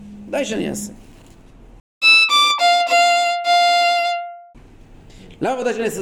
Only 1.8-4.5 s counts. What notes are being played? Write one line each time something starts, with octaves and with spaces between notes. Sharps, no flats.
E6
D6
F5
F5
F5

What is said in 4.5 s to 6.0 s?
למה ודאי שאני אעשה?